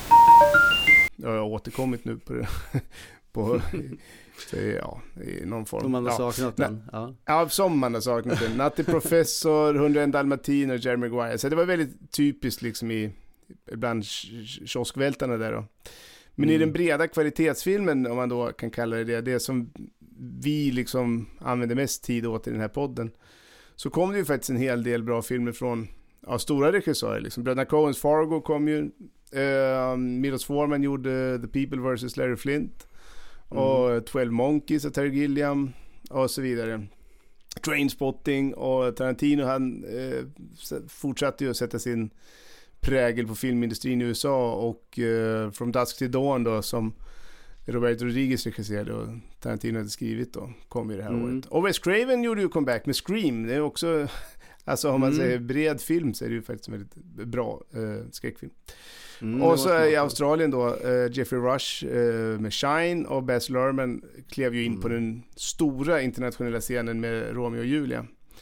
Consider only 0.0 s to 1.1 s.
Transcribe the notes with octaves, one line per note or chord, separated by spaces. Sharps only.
A#5
A#5
D5
F6
F7
C7